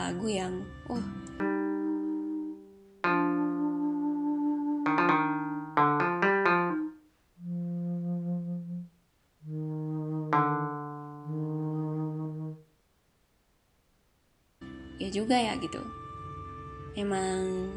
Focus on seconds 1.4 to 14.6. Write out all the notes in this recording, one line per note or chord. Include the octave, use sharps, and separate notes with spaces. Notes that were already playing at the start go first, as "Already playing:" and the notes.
Already playing: G3 D#4
F3 D4
D#3
F3
D#3
D3
F3
G3
F3
D#4
F3
D#3
D3
D#3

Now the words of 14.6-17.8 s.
ya juga ya gitu. Emang